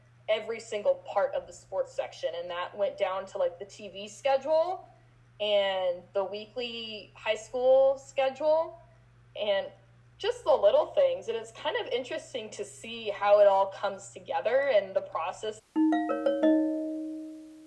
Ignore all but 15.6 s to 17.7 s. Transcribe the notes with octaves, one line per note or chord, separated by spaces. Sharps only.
D#4
F5
A#4 C#5
C#5
D#4 D#5